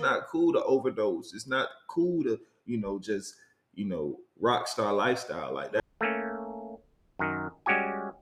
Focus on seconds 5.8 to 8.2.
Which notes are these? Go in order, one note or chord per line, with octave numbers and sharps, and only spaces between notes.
A3 A#3 C#4
F#2 D#3
G3 G#3 C#4 F#4 G4 G#5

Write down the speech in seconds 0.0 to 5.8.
not cool to overdose. It's not cool to, you know, just, you know, rock star lifestyle like that.